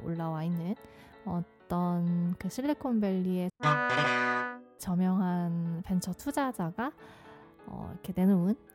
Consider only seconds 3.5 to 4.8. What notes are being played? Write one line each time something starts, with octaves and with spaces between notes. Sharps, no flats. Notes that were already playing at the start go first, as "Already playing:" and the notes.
D3 B3
B2
D3
B2